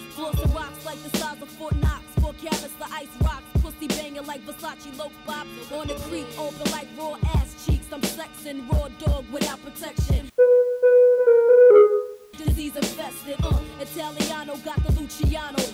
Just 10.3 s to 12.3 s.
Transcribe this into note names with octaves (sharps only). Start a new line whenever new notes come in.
B4
B4
B4
A#4
B4
G#4